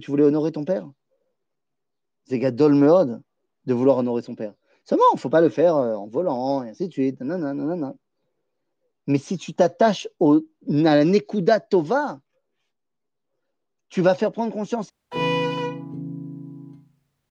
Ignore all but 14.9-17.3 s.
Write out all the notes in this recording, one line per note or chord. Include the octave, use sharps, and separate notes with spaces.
C#3 E3 B3 B4
C#3 E3 B3